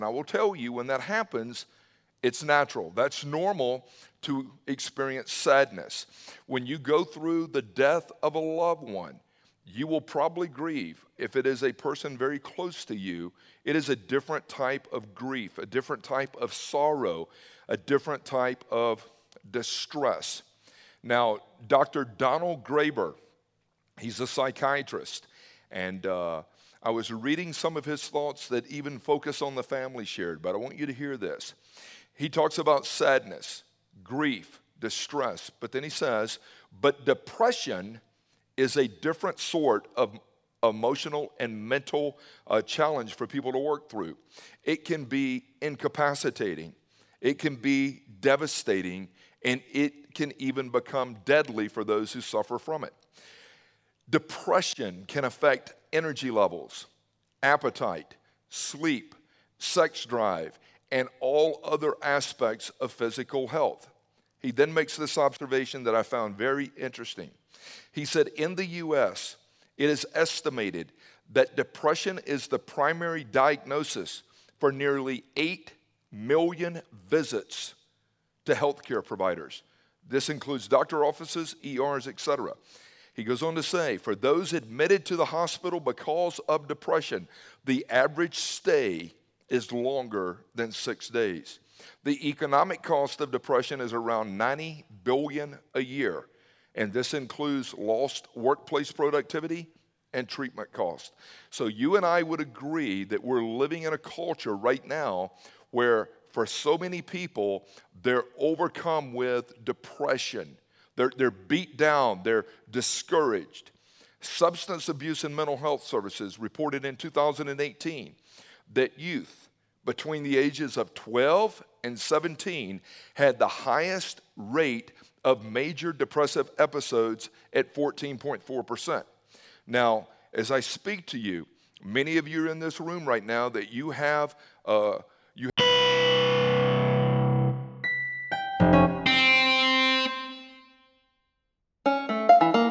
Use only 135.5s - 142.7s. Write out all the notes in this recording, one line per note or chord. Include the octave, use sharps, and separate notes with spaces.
C2 B4
B6
G5
F1
C#4
C4
C#4
A3
F5
E3
A#3